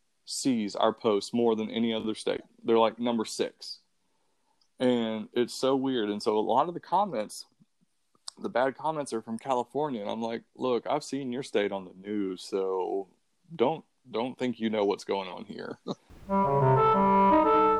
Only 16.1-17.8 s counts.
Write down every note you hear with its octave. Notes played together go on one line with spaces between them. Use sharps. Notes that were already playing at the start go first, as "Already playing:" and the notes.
G3
C#3
C3
A4
G3
D#4
A4